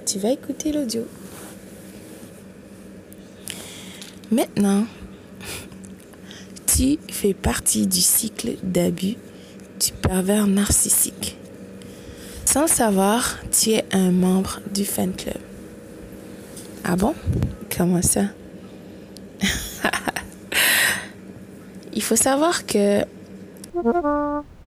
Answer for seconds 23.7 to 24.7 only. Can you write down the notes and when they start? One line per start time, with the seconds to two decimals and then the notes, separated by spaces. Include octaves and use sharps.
23.74 F4
23.83 A#3
23.93 F4
24.03 D4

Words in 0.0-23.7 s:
tu vas écouter l'audio. Maintenant, tu fais partie du cycle d'abus du pervers narcissique. Sans savoir, tu es un membre du fan club. Ah bon? Comment ça? Il faut savoir que